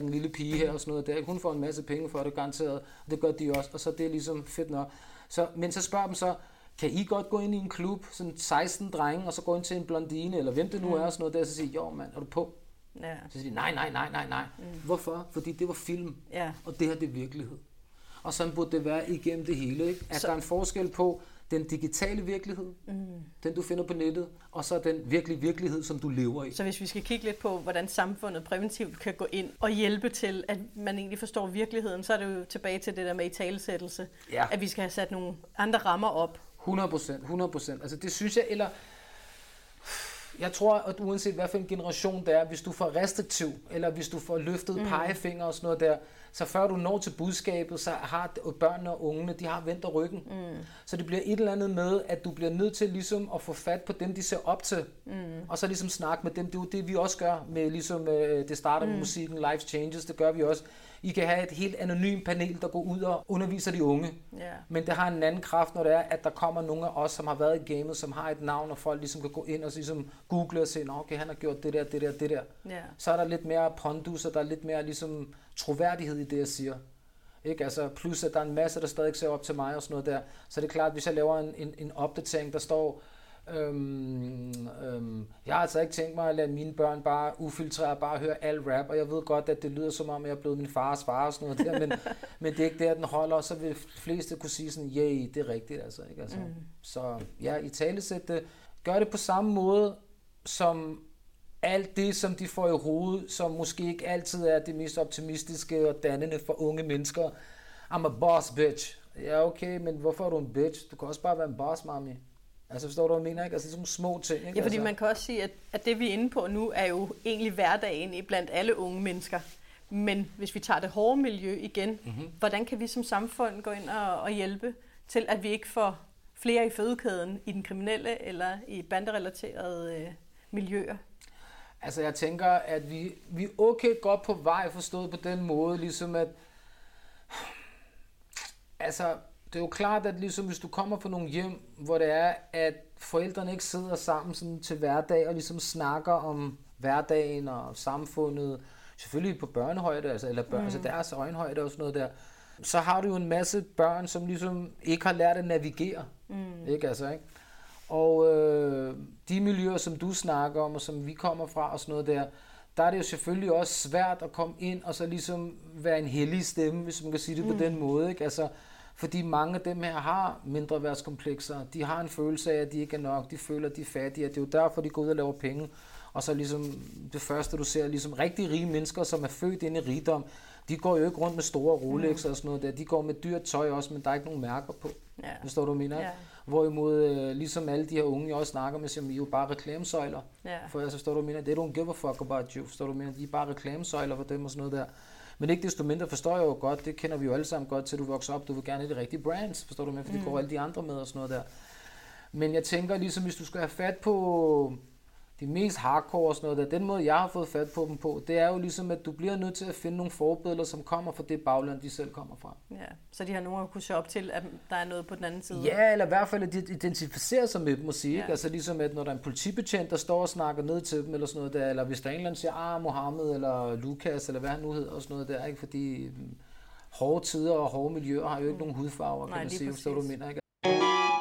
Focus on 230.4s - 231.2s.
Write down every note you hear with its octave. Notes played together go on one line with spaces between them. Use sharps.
D#3 F#3 G#5
F4 B5 D6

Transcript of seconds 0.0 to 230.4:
den lille pige her og sådan noget der. Hun får en masse penge for det, garanteret. Det gør de også, og så det er ligesom fedt nok. Så, men så spørger dem så, kan I godt gå ind i en klub, sådan 16 drenge, og så gå ind til en blondine, eller hvem det nu mm. er, og sådan noget der, så siger jo mand, er du på? Ja. Så siger de, nej, nej, nej, nej, nej. Mm. Hvorfor? Fordi det var film, ja. og det her det er virkelighed. Og sådan burde det være igennem det hele, ikke? At så... der er en forskel på, den digitale virkelighed, mm. den du finder på nettet, og så den virkelige virkelighed, som du lever i. Så hvis vi skal kigge lidt på, hvordan samfundet præventivt kan gå ind og hjælpe til, at man egentlig forstår virkeligheden, så er det jo tilbage til det der med i talesættelse, ja. at vi skal have sat nogle andre rammer op. 100 procent, 100 procent. Altså det synes jeg, eller jeg tror, at uanset hvad for en generation det er, hvis du får restriktiv, eller hvis du får løftet mm. pegefinger og sådan noget der, så før du når til budskabet, så har børnene og ungene, de har vendt ryggen. Mm. Så det bliver et eller andet med, at du bliver nødt til ligesom at få fat på dem, de ser op til, mm. og så ligesom snakke med dem. Det er jo det, vi også gør med ligesom, øh, det starter med mm. musikken, Life Changes, det gør vi også. I kan have et helt anonymt panel, der går ud og underviser de unge. Yeah. Men det har en anden kraft, når det er, at der kommer nogle af os, som har været i gamet, som har et navn, og folk ligesom kan gå ind og ligesom google og se, okay, han har gjort det der, det der, det der. Yeah. Så er der lidt mere pondus, og der er lidt mere ligesom troværdighed i det, jeg siger. Ikke? Altså, plus at der er en masse, der stadig ser op til mig og sådan noget der. Så det er klart, at hvis jeg laver en, en, en opdatering, der står, Øhm, øhm, jeg har altså ikke tænkt mig at lade mine børn bare ufiltrere, bare høre al rap, og jeg ved godt, at det lyder som om, jeg er blevet min fars far og sådan noget der, men, men det er ikke der, den holder, og så vil fleste kunne sige sådan, yay, det er rigtigt altså. Ikke? altså mm. Så ja, i talesæt det. Gør det på samme måde, som alt det, som de får i hovedet, som måske ikke altid er det mest optimistiske og dannende for unge mennesker. I'm a boss, bitch. Ja, okay, men hvorfor er du en bitch? Du kan også bare være en boss, mami. Altså forstår du, hvad jeg mener? Ikke? Altså sådan små ting. Ikke? Ja, fordi altså. man kan også sige, at, at det vi er inde på nu, er jo egentlig hverdagen i blandt alle unge mennesker. Men hvis vi tager det hårde miljø igen, mm-hmm. hvordan kan vi som samfund gå ind og, og hjælpe til, at vi ikke får flere i fødekæden i den kriminelle eller i banderelaterede øh, miljøer? Altså jeg tænker, at vi, vi er okay godt på vej forstået på den måde, ligesom at... Altså, det er jo klart, at ligesom hvis du kommer fra nogle hjem, hvor det er, at forældrene ikke sidder sammen sådan til hverdag og ligesom snakker om hverdagen og samfundet, selvfølgelig på børnehøjde, altså, eller børn, altså mm. altså deres øjenhøjde og sådan noget der, så har du jo en masse børn, som ligesom ikke har lært at navigere. Mm. Ikke altså, ikke? Og øh, de miljøer, som du snakker om, og som vi kommer fra og sådan noget der, der er det jo selvfølgelig også svært at komme ind og så ligesom være en hellig stemme, hvis man kan sige det mm. på den måde. Ikke? Altså, fordi mange af dem her har mindre værtskomplekser. De har en følelse af, at de ikke er nok. De føler, at de er fattige. Det er jo derfor, de går ud og laver penge. Og så ligesom det første, du ser, ligesom rigtig rige mennesker, som er født ind i rigdom, de går jo ikke rundt med store Rolex mm. og sådan noget der. De går med dyrt tøj også, men der er ikke nogen mærker på. Ja. Forstår du, mener? Ja. Hvorimod, øh, ligesom alle de her unge, jeg også snakker med, som I er jo bare reklamesøjler. Ja. For jeg så forstår du, mener? They don't give a fuck about you. Forstår du, mener? De er bare reklamesøjler for dem og sådan noget der. Men ikke desto mindre forstår jeg jo godt, det kender vi jo alle sammen godt til, du vokser op, du vil gerne have de rigtige brands, forstår du, med, for mm. det går alle de andre med og sådan noget der. Men jeg tænker ligesom, hvis du skal have fat på de mest hardcore og sådan noget der, den måde, jeg har fået fat på dem på, det er jo ligesom, at du bliver nødt til at finde nogle forbilleder, som kommer fra det bagland, de selv kommer fra. Ja, så de har nogen at kunne se op til, at der er noget på den anden side? Ja, eller i hvert fald, at de identificerer sig med dem og sige, ja. Altså ligesom, at når der er en politibetjent, der står og snakker ned til dem, eller sådan noget der, eller hvis der er en eller anden siger, ah, Mohammed, eller Lukas, eller hvad han nu hedder, og sådan noget der, ikke? fordi hårde tider og hårde miljøer har jo ikke mm. nogen hudfarver, kan Nej, man sige, så du mener, ikke?